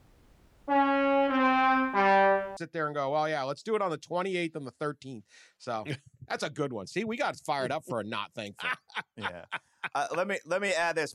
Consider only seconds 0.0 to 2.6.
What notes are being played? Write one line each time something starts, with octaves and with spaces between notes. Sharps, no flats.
C#4
C4
G3